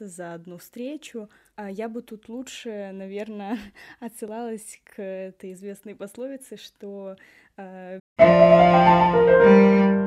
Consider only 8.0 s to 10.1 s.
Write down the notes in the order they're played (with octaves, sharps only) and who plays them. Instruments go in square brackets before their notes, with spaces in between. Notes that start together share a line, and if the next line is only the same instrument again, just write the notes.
[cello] F3 [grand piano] E5
[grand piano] D5
E5
E5
F5
G5
A5
A5
A#4
C5
[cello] G3 [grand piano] A#4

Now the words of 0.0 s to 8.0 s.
за одну встречу. А я бы тут лучше, наверное, отсылалась к этой известной пословице, что а,